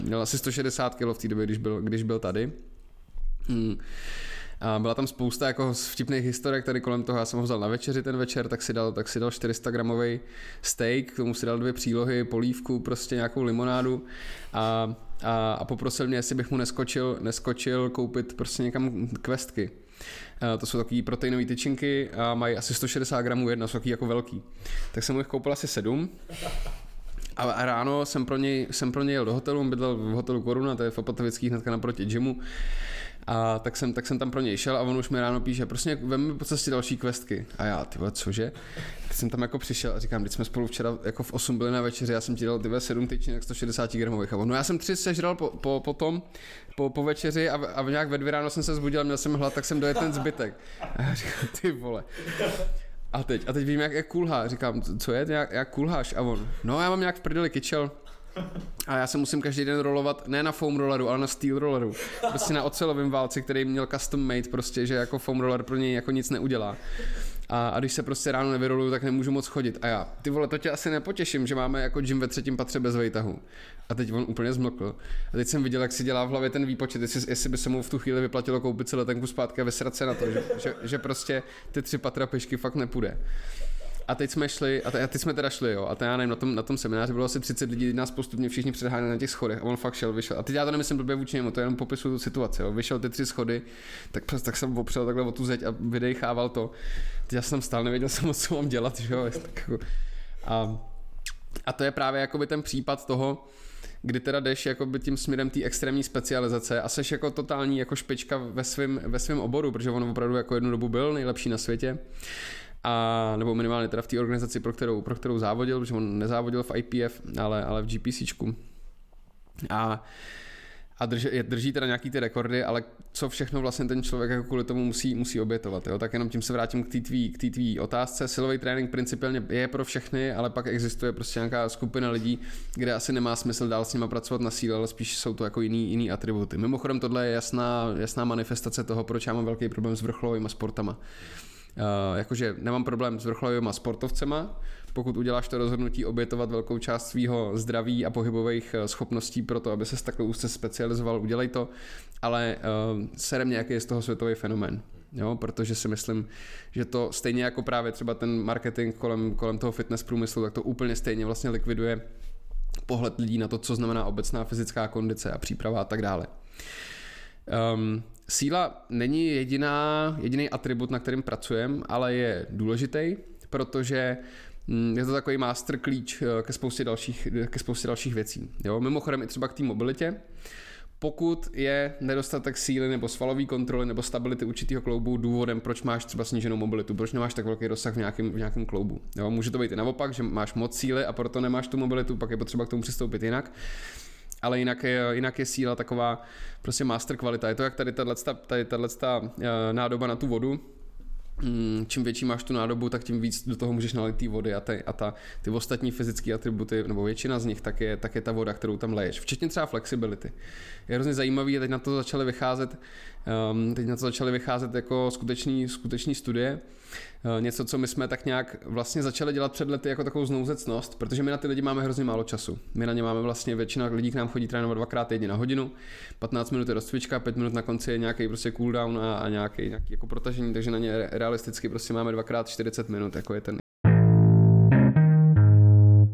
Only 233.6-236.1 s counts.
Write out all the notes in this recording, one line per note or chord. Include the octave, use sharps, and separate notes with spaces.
A2 E3
C3 G#3
D#3
G#2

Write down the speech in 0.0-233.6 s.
Měl asi 160 kg v té době, když byl, když byl tady. Hmm. A byla tam spousta jako vtipných historek tady kolem toho. Já jsem ho vzal na večeři ten večer, tak si dal, tak si dal 400 gramový steak, k tomu si dal dvě přílohy, polívku, prostě nějakou limonádu a, a, a poprosil mě, jestli bych mu neskočil, neskočil koupit prostě někam kvestky. To jsou takové proteinové tyčinky a mají asi 160 gramů jedna, jsou takový jako velký. Tak jsem mu jich koupil asi sedm a ráno jsem pro něj, jsem pro něj jel do hotelu, on bydlel v hotelu Koruna, to je v Opatovických hnedka naproti gymu. A tak jsem, tak jsem tam pro něj šel a on už mi ráno píše, prostě vem po cestě další questky. A já, ty vole, cože? Tak jsem tam jako přišel a říkám, když jsme spolu včera jako v 8 byli na večeři, já jsem ti dal ty 7 tyčinek 160 gramových. A on, no já jsem tři sežral po, po, po tom, po, po večeři a, a nějak ve dvě ráno jsem se zbudil, měl jsem hlad, tak jsem dojet ten zbytek. A já říkám, ty vole. A teď, a teď vím, jak, jak kulhá. Říkám, co je, jak, jak kulháš? A on, no já mám nějak v prdeli kyčel. A já se musím každý den rolovat ne na foam rolleru, ale na steel rolleru. Prostě na ocelovém válci, který měl custom made, prostě, že jako foam roller pro něj jako nic neudělá. A, a když se prostě ráno nevyroluju, tak nemůžu moc chodit. A já, ty vole, to tě asi nepotěším, že máme jako gym ve třetím patře bez vejtahu. A teď on úplně zmlkl. A teď jsem viděl, jak si dělá v hlavě ten výpočet, jestli, jestli by se mu v tu chvíli vyplatilo koupit si letenku zpátky a vysrat se na to, že, že, že prostě ty tři patra pešky fakt nepůjde. A teď jsme šli, a, te, a teď jsme teda šli, jo, a to já nevím, na tom, na tom semináři bylo asi 30 lidí, nás postupně všichni předháněli na těch schodech a on fakt šel, vyšel. A teď já to nemyslím blbě vůči němu, to jenom popisuju tu situaci, jo. Vyšel ty tři schody, tak, tak jsem opřel takhle o tu zeď a vydechával to. Teď já jsem stál, nevěděl jsem, co mám dělat, že jo. Jako, a, a to je právě jakoby ten případ toho, kdy teda jdeš jakoby tím směrem té extrémní specializace a seš jako totální jako špička ve svém ve svým oboru, protože on opravdu jako jednu dobu byl nejlepší na světě a, nebo minimálně teda v té organizaci, pro kterou, pro kterou závodil, protože on nezávodil v IPF, ale, ale v GPCčku. A a drží, drží teda nějaký ty rekordy, ale co všechno vlastně ten člověk jako kvůli tomu musí, musí obětovat. Jo? Tak jenom tím se vrátím k té tvý, k tvý otázce. Silový trénink principiálně je pro všechny, ale pak existuje prostě nějaká skupina lidí, kde asi nemá smysl dál s nima pracovat na síle, ale spíš jsou to jako jiný, jiný atributy. Mimochodem tohle je jasná, jasná manifestace toho, proč já mám velký problém s vrcholovými sportama. Uh, jakože nemám problém s vrcholovými sportovcema, pokud uděláš to rozhodnutí obětovat velkou část svého zdraví a pohybových eh, schopností pro to, aby se takhle úzce specializoval, udělej to, ale uh, sere mě, jaký je z toho světový fenomén. Jo, protože si myslím, že to stejně jako právě třeba ten marketing kolem, kolem toho fitness průmyslu, tak to úplně stejně vlastně likviduje pohled lidí na to, co znamená obecná fyzická kondice a příprava a tak dále. Um, síla není jediná, jediný atribut, na kterým pracujeme, ale je důležitý, protože mm, je to takový master klíč eh, ke spoustě dalších, ke spoustě dalších věcí. Jo? Mimochodem i třeba k té mobilitě. Pokud je nedostatek síly nebo svalové kontroly nebo stability určitého kloubu důvodem, proč máš třeba sníženou mobilitu, proč nemáš tak velký rozsah v nějakém, v nějakém kloubu. Jo? Může to být i naopak, že máš moc síly a proto nemáš tu mobilitu, pak je potřeba k tomu přistoupit jinak ale jinak je, jinak je síla taková prostě master kvalita. Je to jak tady tato, tady tato eh, nádoba na tu vodu, čím větší máš tu nádobu, tak tím víc do toho můžeš nalit ty vody a, ty, a ta, ty ostatní fyzické atributy, nebo většina z nich, tak je, tak je ta voda, kterou tam leješ. Včetně třeba flexibility. Je hrozně zajímavý, teď na to začaly vycházet, um, teď na to začaly vycházet jako skuteční, skuteční studie, Eh, něco, co my jsme tak nějak vlastně začali dělat před lety jako takovou znouzecnost, protože my na ty lidi máme hrozně málo času. My na ně máme vlastně, většina lidí k nám chodí trénovat dvakrát týdně na hodinu, 15 minut je rozcvička, 5 minut na konci je nějaký prostě cooldown a, a nějaký, nějaký jako protažení, takže na ně realisticky prostě máme dvakrát 40 minut, jako je ten,